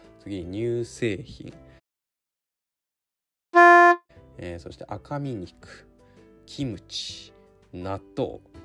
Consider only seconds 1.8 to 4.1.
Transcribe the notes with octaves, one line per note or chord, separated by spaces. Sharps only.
F4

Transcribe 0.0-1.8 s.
次乳製品、